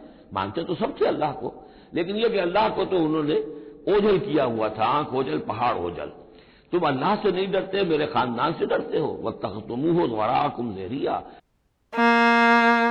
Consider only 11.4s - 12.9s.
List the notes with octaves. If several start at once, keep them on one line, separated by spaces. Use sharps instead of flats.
A#3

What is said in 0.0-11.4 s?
मानते तो सब थे अल्लाह को। लेकिन यह कि अल्लाह को तो उन्होंने ओझल किया हुआ था, आँख ओझल, पहाड़ ओझल। तुम अल्लाह से नहीं डरते, मेरे खानदान से डरते हो। वह तख तुम हो वरा कुम जहरिया।